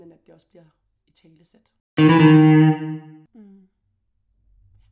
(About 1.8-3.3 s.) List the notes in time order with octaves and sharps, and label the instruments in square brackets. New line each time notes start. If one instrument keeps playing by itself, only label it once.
[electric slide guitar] D#3
E3
D#3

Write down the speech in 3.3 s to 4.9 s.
Mm.